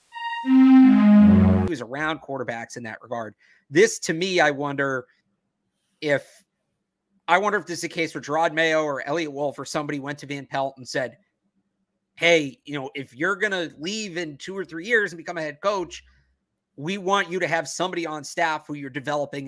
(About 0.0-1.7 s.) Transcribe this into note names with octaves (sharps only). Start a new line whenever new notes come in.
A#5
C4
G#3
F#2